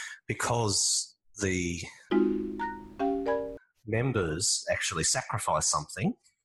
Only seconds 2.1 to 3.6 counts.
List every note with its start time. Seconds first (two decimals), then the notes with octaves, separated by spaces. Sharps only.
2.11 G#3 C4 D#4 F4 F#4
2.60 A#5 F#6 A#6
3.00 C#4 G4 F5 G5
3.26 A#4 D5 G#5 B5 G#6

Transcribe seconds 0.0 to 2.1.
because the